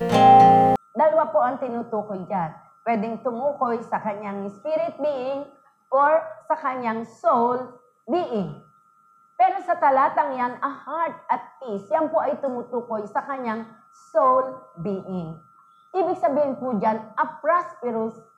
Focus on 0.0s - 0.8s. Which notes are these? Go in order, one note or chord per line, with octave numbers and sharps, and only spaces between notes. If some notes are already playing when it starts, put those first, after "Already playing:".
Already playing: F3 A#3
A#2 G#3 C4
F3